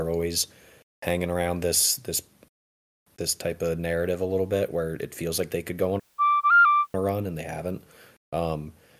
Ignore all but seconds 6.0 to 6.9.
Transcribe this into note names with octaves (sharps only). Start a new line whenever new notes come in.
D6
D6
F6
D6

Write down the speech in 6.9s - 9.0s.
a run and they haven't. Um,